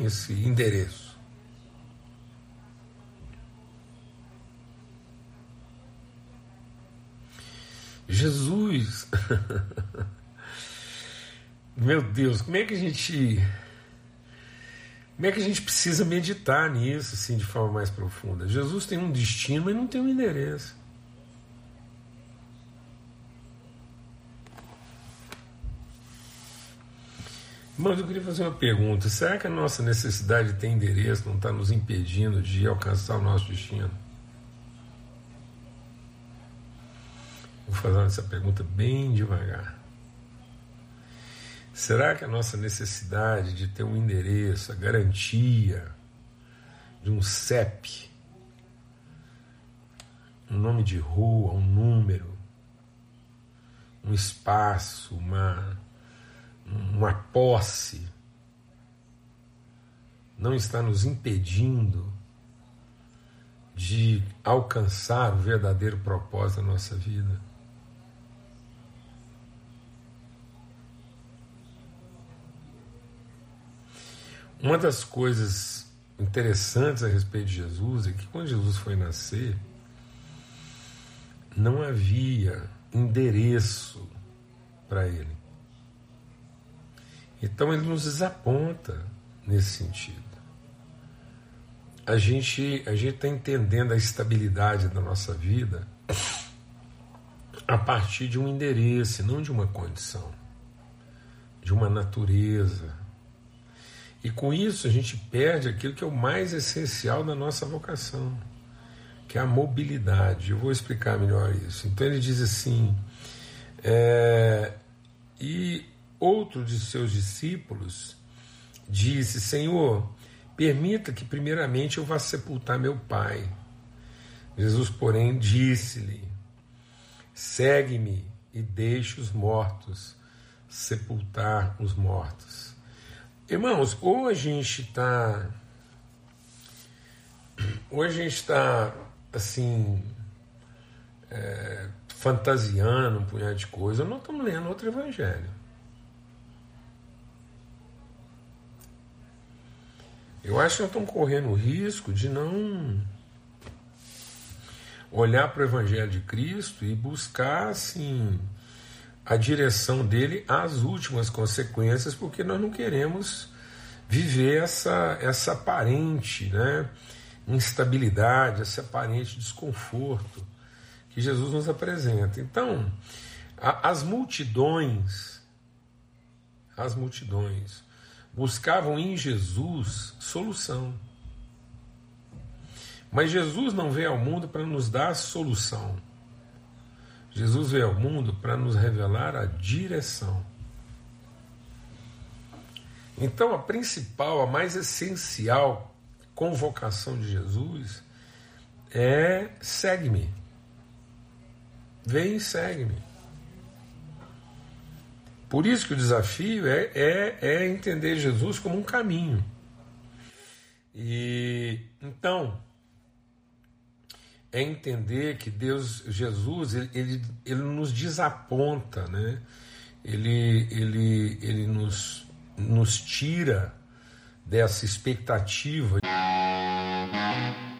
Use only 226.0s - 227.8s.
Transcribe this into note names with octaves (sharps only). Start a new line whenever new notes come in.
F#2
G#2
B2